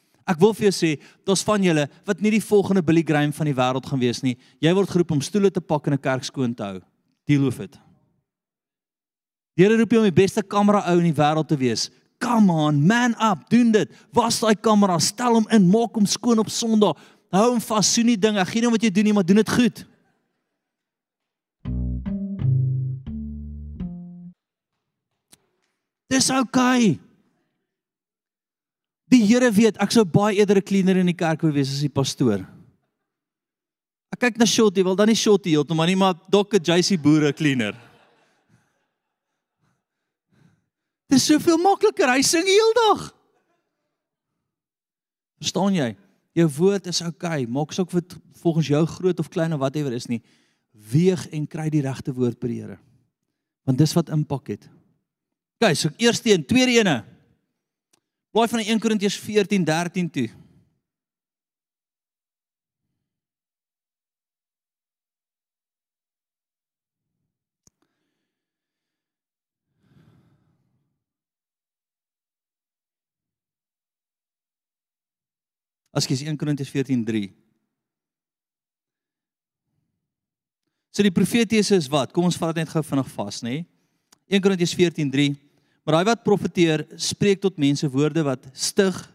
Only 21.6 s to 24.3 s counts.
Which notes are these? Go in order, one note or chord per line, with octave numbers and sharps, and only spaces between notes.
B1
G3 G#3
G#2 C3
D2
F3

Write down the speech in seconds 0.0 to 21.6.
Ek wil vir jou sê, daar's van julle wat nie die volgende Billy Graham van die wêreld gaan wees nie. Jy word geroep om stoele te pak en 'n kerk skoon te hou. Deel of dit. Die Here roep jou om die beste kamera ou in die wêreld te wees. Come on, man up, doen dit. Was daai kamera, stel hom in, maak hom skoon op Sondag. Hou hom vas, soen die ding. Ek gee nie wat jy doen nie, maar doen dit goed.